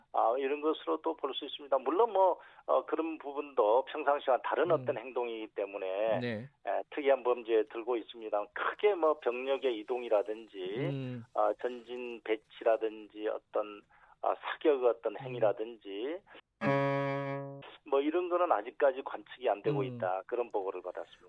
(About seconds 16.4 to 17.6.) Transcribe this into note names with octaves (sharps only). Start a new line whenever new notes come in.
C#3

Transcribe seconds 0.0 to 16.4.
아, 이런 것으로도 볼수 있습니다. 물론 뭐, 어, 그런 부분도 평상시와 다른 음. 어떤 행동이기 때문에, 네. 에, 특이한 범죄에 들고 있습니다. 크게 뭐 병력의 이동이라든지, 음. 아, 전진 배치라든지 어떤 아, 사격 어떤 행위라든지